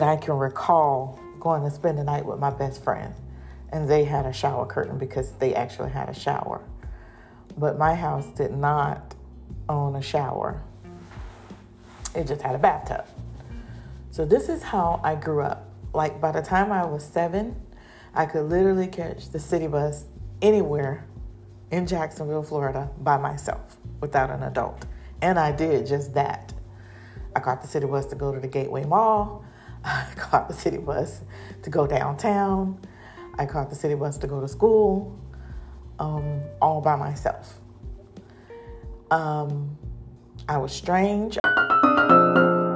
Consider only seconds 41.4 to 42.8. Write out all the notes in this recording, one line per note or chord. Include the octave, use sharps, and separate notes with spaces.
F#6
F6
E6
D4 D#6
F6
F3 E6
F3 F6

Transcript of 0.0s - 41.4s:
I can recall going to spend the night with my best friend. And they had a shower curtain because they actually had a shower. But my house did not own a shower. It just had a bathtub. So this is how I grew up. Like by the time I was seven, I could literally catch the city bus anywhere in Jacksonville, Florida by myself without an adult. And I did just that. I caught the city bus to go to the Gateway Mall. I caught the city bus to go downtown. I caught the city bus to go to school, um, all by myself. Um, I was strange,